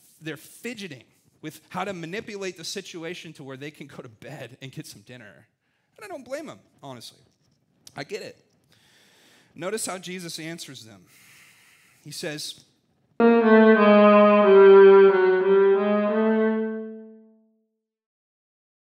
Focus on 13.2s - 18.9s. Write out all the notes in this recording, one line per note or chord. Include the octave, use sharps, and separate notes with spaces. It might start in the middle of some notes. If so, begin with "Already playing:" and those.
Already playing: A#3
A3
G#3
G3
F#3
G3
G#3
A3